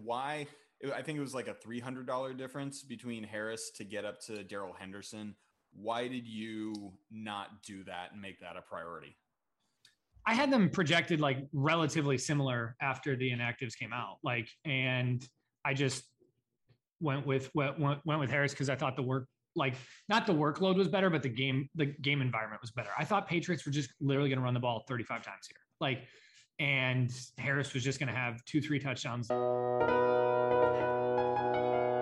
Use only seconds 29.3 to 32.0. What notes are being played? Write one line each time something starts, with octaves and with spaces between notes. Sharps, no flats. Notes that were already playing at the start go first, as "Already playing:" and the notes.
Already playing: B2 D#5
A#4
B2 B4
B4
A#4
B4
G#5
B2 G#5
F#5
F5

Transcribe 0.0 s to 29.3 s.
Why? I think it was like a three hundred dollar difference between Harris to get up to Darrell Henderson. Why did you not do that and make that a priority? I had them projected like relatively similar after the inactives came out. Like, and I just went with went, went with Harris because I thought the work like not the workload was better, but the game the game environment was better. I thought Patriots were just literally going to run the ball 35 times here. Like, and Harris was just going to have two three touchdowns.